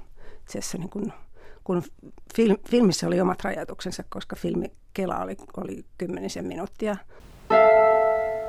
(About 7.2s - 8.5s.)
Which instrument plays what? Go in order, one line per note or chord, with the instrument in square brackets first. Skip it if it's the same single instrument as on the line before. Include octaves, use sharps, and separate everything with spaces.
[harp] A4 E5 F5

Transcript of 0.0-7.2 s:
itse asiassa niin kuin kun film, filmissä oli omat rajoituksensa, koska filmikela oli, oli kymmenisen minuuttia,